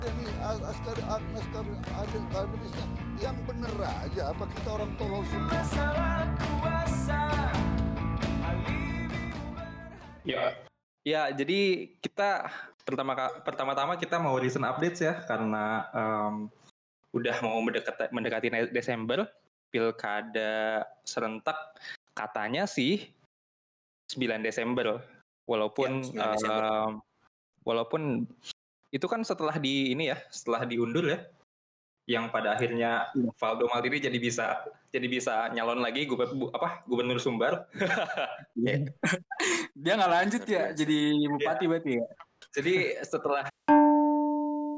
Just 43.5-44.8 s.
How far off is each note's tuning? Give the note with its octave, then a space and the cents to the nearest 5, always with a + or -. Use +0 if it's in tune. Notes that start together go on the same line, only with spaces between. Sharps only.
D4 +0 D5 +25 A5 +40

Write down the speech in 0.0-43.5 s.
ada nih, as- naskah ada, naskah ada akademisnya. Yang bener aja, apa kita orang tolol semua? ya. Ya, jadi kita pertama pertama-tama kita mau recent updates ya karena em, udah mau mendekat, mendekati Desember pilkada serentak katanya sih 9 Desember. Walaupun Ya, 9 Desember. em, walaupun itu kan setelah di ini ya setelah diundur ya yang pada akhirnya Valdo Maldini jadi bisa jadi bisa nyalon lagi gubernur apa gubernur Sumbar. Dia nggak lanjut ya, jadi bupati berarti ya. Jadi setelah